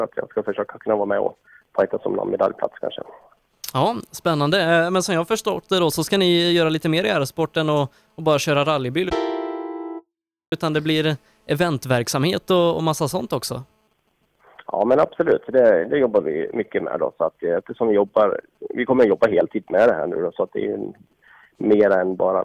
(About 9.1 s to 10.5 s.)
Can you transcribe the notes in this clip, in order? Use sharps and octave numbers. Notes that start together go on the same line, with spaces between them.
E4 F4 G4 A4 A#4 E5